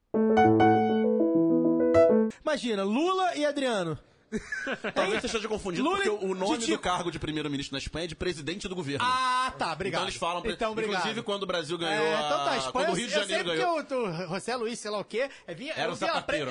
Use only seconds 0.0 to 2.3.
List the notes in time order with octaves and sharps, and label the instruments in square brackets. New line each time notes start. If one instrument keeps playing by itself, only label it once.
[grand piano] A3
A4
[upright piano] F#5
[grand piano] A2
[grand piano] A3 [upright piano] F#5
[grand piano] A3
A3
B4
E4
E3
B3
E4
B4
[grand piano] B4 [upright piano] E5
[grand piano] A3